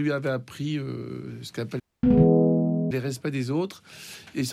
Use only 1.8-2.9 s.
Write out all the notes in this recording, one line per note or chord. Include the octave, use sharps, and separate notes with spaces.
B3
G#3
E3